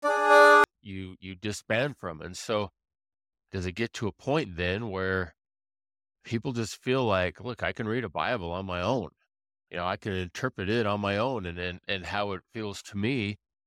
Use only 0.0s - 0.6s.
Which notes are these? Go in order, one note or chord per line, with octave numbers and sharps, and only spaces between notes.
D4 G#4 D5
D5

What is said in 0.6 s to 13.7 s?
you, you disband from. And so does it get to a point then where people just feel like, look, I can read a Bible on my own. You know, I can interpret it on my own and, and, and how it feels to me.